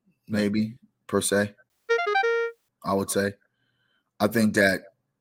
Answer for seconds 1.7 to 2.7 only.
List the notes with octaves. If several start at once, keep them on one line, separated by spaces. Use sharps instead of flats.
A#4
F5
G#4
G5
A#4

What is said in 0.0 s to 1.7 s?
maybe per se.